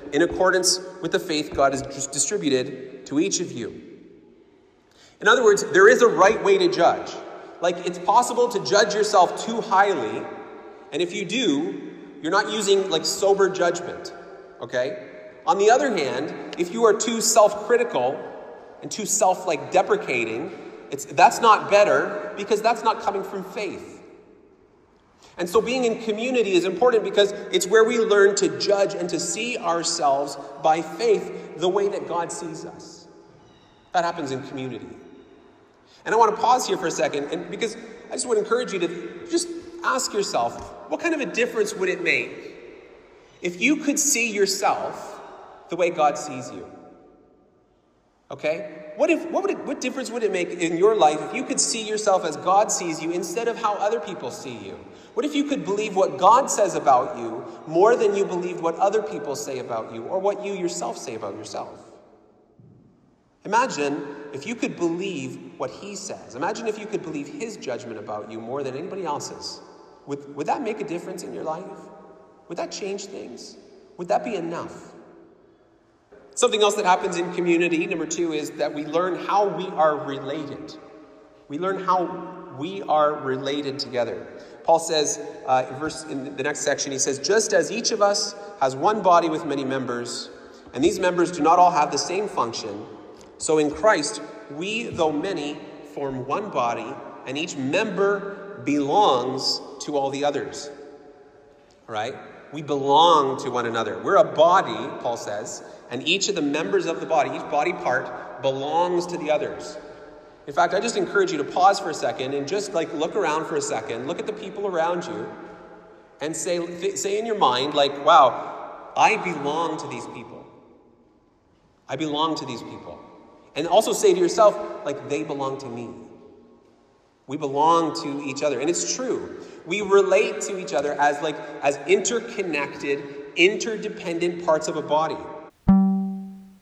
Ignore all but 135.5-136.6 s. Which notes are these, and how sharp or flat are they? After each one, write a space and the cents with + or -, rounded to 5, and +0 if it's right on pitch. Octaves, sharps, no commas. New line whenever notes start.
G3 -30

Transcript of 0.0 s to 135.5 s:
in accordance with the faith God has distributed to each of you. In other words, there is a right way to judge. Like, it's possible to judge yourself too highly, and if you do, you're not using like sober judgment, okay? On the other hand, if you are too self critical and too self like deprecating, it's, that's not better because that's not coming from faith. And so being in community is important because it's where we learn to judge and to see ourselves by faith the way that God sees us. That happens in community. And I want to pause here for a second and because I just would encourage you to just ask yourself, what kind of a difference would it make if you could see yourself the way God sees you? Okay? What, if, what, would it, what difference would it make in your life if you could see yourself as God sees you instead of how other people see you? What if you could believe what God says about you more than you believe what other people say about you or what you yourself say about yourself? Imagine if you could believe what He says. Imagine if you could believe His judgment about you more than anybody else's. Would, would that make a difference in your life? Would that change things? Would that be enough? Something else that happens in community, number two, is that we learn how we are related. We learn how we are related together. Paul says, uh, in, verse, in the next section, he says, Just as each of us has one body with many members, and these members do not all have the same function, so in Christ, we, though many, form one body, and each member belongs to all the others. All right? We belong to one another. We're a body, Paul says, and each of the members of the body, each body part, belongs to the others. In fact, I just encourage you to pause for a second and just like look around for a second, look at the people around you, and say, th- say in your mind, like, wow, I belong to these people. I belong to these people. And also say to yourself, like, they belong to me. We belong to each other. And it's true. We relate to each other as like as interconnected, interdependent parts of a body.